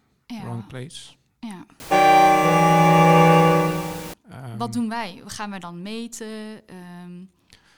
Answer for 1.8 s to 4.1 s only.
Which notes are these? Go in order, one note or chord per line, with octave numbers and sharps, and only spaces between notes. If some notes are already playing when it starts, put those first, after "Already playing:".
D#3 F#3 D5 G5
E3